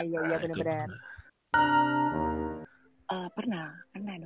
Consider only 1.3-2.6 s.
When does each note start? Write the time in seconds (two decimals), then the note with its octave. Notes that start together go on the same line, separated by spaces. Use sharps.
1.54 C3 D4 A#5 F6 F#6
2.10 D#2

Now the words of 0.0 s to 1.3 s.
iya, iya, itu. benar-benar.